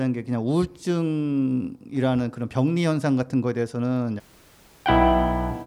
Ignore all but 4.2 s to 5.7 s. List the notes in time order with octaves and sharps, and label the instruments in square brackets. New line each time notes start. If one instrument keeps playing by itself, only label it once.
[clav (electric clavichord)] B1 E4 F#5 G5